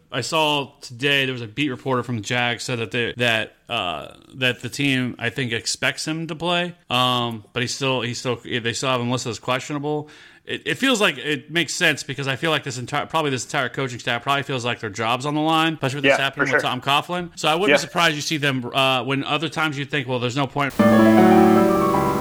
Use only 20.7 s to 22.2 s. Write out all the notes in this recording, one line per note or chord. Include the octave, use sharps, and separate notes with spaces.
A2 D5
C#5
E4
E5
F#3 F#5
G5
E4
G3 E6
D6
C#2
C#6
C#2 B5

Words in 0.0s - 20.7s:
I saw today there was a beat reporter from the Jags said that they, that uh, that the team I think expects him to play, um, but he's still he still they still have him listed as questionable it, it, feels like it makes sense because I feel like this entire probably this entire coaching staff probably feels like their jobs on the line, especially with yeah, this happening sure. with Tom Coughlin. So I wouldn't yeah. be surprised you see them uh, when other times you think, well, there's no point